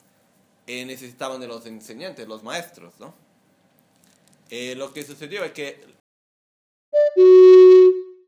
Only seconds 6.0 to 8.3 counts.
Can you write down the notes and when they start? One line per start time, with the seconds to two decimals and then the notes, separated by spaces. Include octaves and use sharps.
6.93 D5
7.16 F#4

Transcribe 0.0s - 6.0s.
eh, necesitaban de los enseñantes, los maestros, ¿no? Eh, lo que sucedió es que